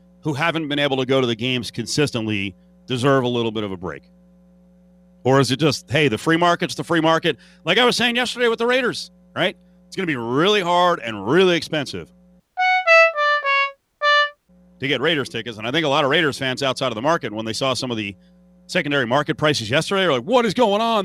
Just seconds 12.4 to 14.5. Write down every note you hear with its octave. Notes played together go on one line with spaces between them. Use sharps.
F#5
E5
D5
C#5
D5